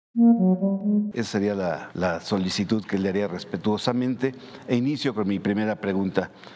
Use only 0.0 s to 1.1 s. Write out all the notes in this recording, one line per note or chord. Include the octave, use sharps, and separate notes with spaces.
A#3
F#3
G3
G#3